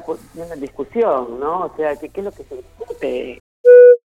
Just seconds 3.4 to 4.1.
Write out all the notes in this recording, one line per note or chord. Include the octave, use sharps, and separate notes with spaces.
B4